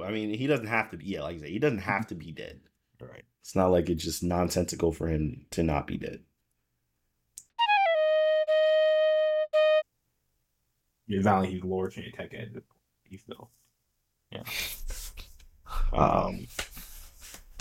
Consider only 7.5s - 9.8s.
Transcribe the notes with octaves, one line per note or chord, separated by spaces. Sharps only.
A#5
G#5
G5
E5
D#5
D#5
D#5